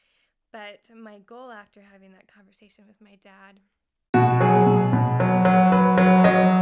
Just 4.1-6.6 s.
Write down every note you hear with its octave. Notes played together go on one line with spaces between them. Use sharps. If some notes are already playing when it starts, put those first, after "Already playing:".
B2 F#4
F#3 G#4
B2
B2
F#3
F#3
F#3 B4
F#3
F#3 D#5